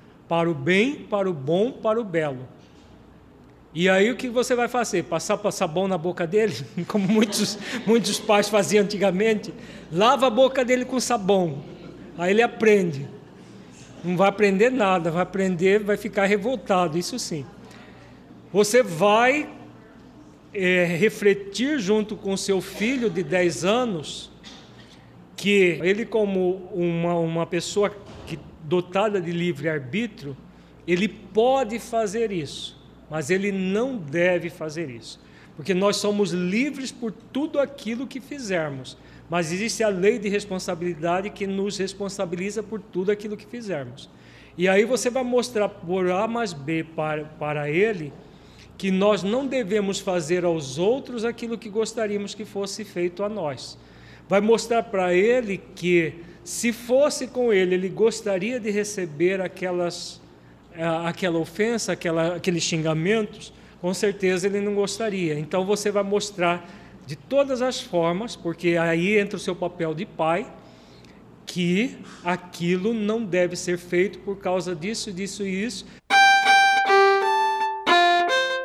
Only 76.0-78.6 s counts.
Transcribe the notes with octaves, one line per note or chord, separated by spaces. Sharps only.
G5
G5
G4
A5
F4
C5